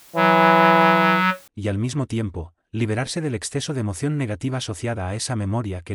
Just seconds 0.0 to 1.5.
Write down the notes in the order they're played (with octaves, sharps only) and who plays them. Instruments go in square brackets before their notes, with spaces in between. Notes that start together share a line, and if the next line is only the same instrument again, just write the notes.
[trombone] E3 [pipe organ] F#3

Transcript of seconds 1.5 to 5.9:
y al mismo tiempo, liberarse del exceso de emoción negativa asociada a esa memoria que